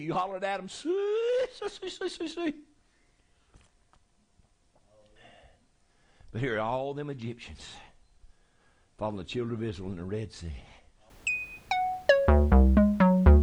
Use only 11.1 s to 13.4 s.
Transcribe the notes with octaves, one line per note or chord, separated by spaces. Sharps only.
D#7
F#5
C#5
D2
C2
G#3
F#3
D2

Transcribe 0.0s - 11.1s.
You hollered at them, see, see, see, see, see. But here are all them Egyptians following the children of Israel in the Red Sea.